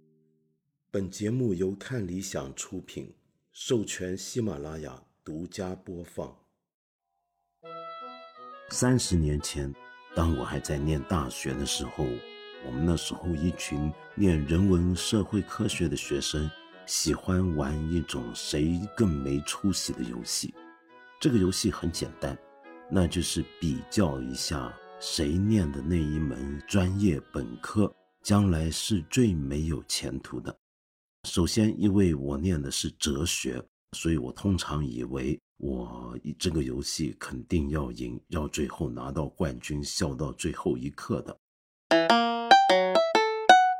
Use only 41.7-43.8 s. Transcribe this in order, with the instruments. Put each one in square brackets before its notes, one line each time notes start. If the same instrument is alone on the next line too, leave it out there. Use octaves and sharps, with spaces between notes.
[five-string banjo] E3
A#3
G5
F#3
E5
A4
F#5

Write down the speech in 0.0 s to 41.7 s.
本节目由看理想出品，授权喜马拉雅独家播放。三十年前，当我还在念大学的时候，我们那时候一群念人文社会科学的学生，喜欢玩一种谁更没出息的游戏。这个游戏很简单，那就是比较一下谁念的那一门专业本科将来是最没有前途的。首先，因为我念的是哲学，所以我通常以为我这个游戏肯定要赢，要最后拿到冠军，笑到最后一刻的。